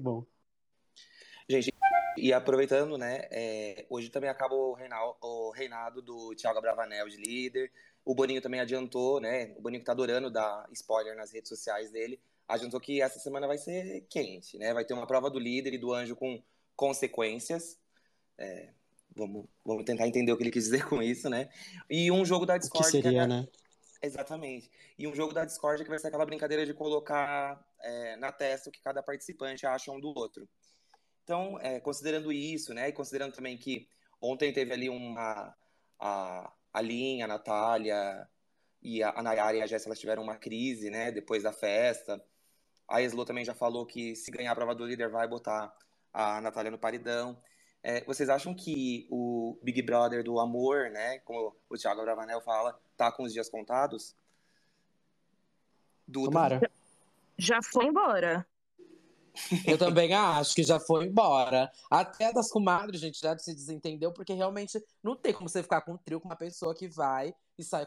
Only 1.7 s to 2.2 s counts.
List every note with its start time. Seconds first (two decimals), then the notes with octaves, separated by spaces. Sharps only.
1.82 G5
1.92 F5